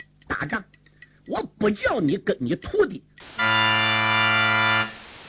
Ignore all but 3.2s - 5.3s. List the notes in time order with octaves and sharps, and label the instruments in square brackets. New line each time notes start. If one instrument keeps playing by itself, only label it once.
[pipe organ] A2 F5 B5 D6 F6 A6